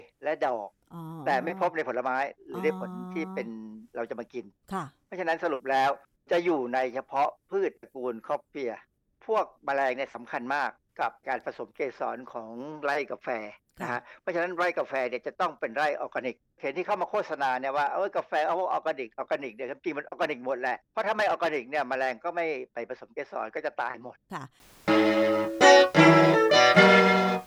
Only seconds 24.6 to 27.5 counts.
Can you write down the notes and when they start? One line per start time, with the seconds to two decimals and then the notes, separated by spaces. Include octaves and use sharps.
24.88 G#2
25.61 B3 C#4 F#4
25.95 F#2 D#3 E4
26.33 A4
26.51 B2 B3 D5
26.75 B2 F#3 A#3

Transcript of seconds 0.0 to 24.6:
และดอกแต่ไม่พบในผลไม้หรือในผลที่เป็นเราจะมากินเพราะฉะนั้นสรุปแล้ว จะอยู่ในเฉพาะพืชตระกูล Coffea พวกแมลงเนี่ยสำคัญมาก กับการผสมเกสรของไร่กาแฟนะฮะเพราะฉะนั้นไร่กาแฟเนี่ยจะต้องเป็นไร่ออร์แกนิกเห็นที่เขามาโฆษณาเนี่ยว่าเออกาแฟเอาออร์แกนิกออร์แกนิกเนี่ยจริงมันออร์แกนิกหมดแหละเพราะถ้าไม่ออร์แกนิกเนี่ยแมลงก็ไม่ไปผสมเกสรก็จะตายหมดค่ะ